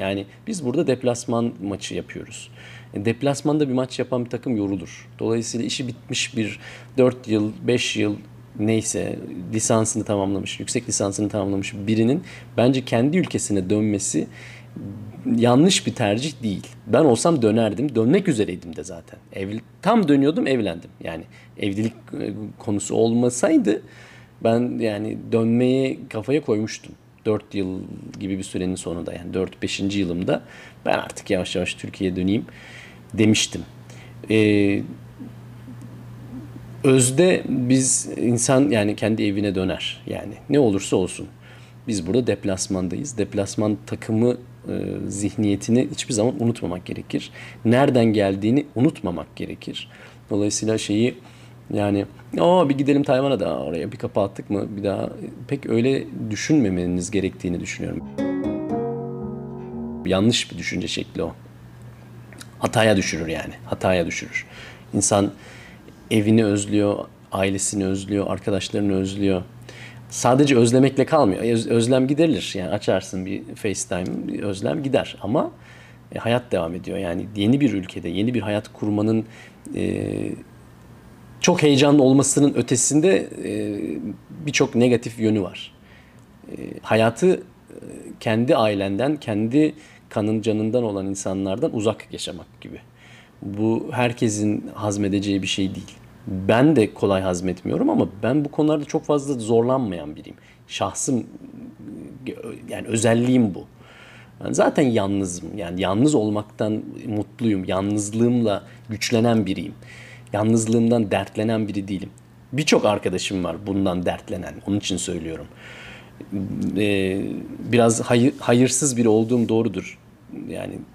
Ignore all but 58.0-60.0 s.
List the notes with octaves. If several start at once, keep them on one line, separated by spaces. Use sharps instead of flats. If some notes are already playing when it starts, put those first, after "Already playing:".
Already playing: C#2
F#3 C#4
C#2 D#4
C#3 A#3
F#3
C#2
F#3
D#2